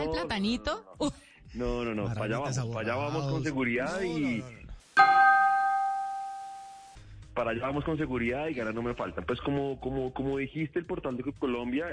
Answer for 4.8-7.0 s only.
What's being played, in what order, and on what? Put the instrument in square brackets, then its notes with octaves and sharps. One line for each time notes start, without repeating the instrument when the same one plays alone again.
[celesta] G5 D#6 G6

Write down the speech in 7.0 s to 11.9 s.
para allá vamos con seguridad y ganas no me faltan. Pues como, como, como dijiste, el portal de Club Colombia